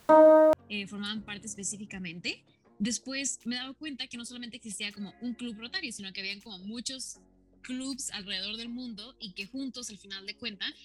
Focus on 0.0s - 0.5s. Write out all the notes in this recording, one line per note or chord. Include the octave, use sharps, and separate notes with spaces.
D#4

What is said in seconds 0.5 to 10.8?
eh, formaban parte específicamente, después me dado cuenta que no solamente existía como un club rotario, sino que habían como muchos clubs alrededor del mundo y que juntos al final de cuenta